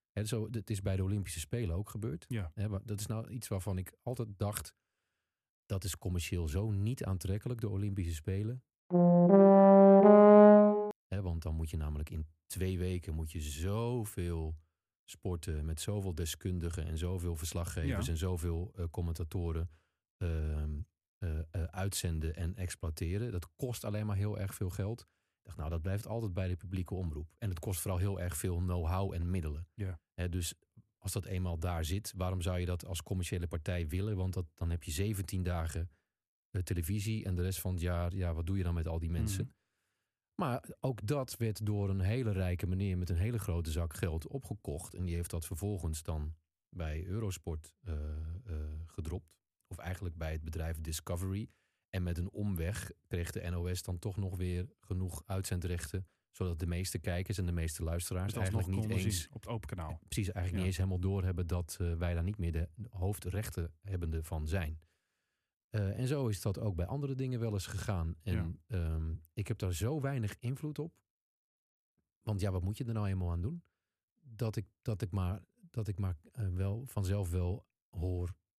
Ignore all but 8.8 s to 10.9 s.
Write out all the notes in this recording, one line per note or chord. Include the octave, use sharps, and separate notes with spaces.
F3
G3
G#3